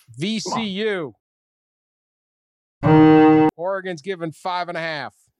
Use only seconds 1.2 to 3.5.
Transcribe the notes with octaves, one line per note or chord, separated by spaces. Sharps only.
D#3